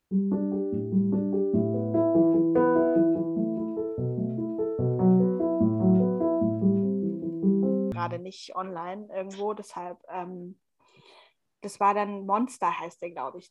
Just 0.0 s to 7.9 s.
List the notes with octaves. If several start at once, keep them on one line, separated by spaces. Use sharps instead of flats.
G3
D4
G4
A2
G3
D4
G4
A2
B3
E4
E3
E3
B3
E4
E3
E3
A3
E4
A4
B2
A3
E4
A4
B2
F#3
B3
E4
A2
F#3
B3
E4
A2
G3
C4
E3
E3
G3
C4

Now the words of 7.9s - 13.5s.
gerade nicht online irgendwo. Deshalb, ähm, das war dann Monster, heißt der, glaube ich.